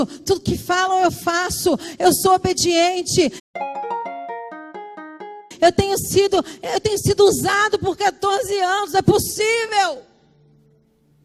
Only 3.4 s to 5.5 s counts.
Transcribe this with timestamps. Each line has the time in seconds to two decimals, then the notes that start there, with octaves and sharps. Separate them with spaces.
3.55 F5
3.60 C#4 G#5
3.75 G#5
3.83 A#4
3.90 A#5
4.05 C#4 F5
4.29 A#4
4.51 D#4
4.74 G#4
4.97 D#4
5.20 G#4